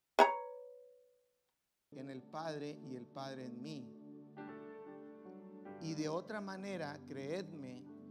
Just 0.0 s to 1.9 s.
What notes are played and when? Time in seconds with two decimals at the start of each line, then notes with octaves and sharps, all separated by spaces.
0.19 B4 C#5 A#5